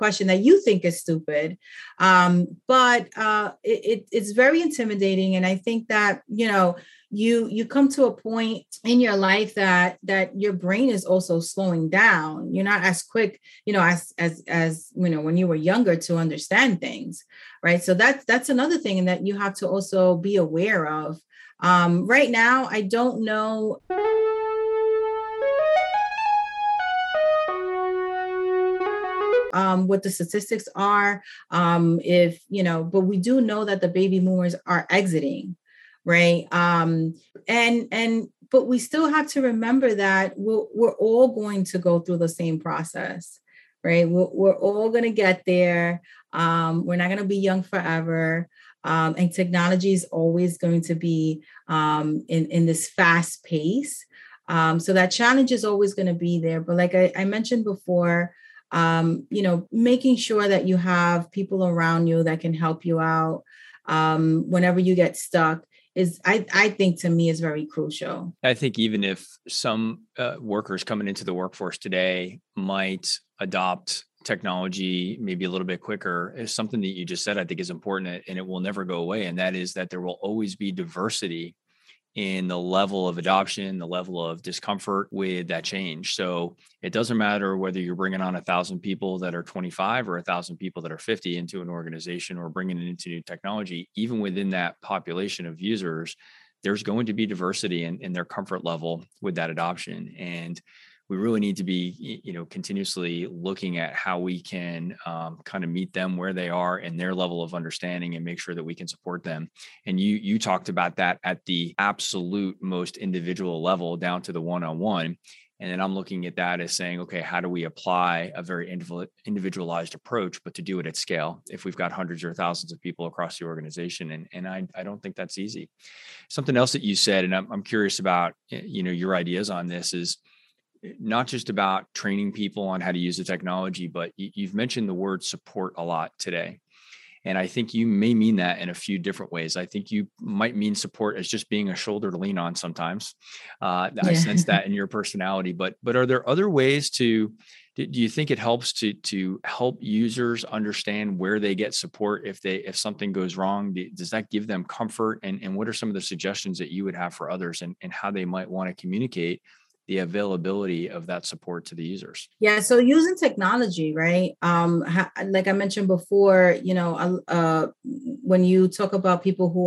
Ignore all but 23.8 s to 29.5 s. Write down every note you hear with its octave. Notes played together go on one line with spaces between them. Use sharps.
F#4
G#4
A4
C#5
D#5
F#5
G#5
G#5
A5
G#5
F#5
D#5
F#4
F#4
G#4
F#4
G#4
B4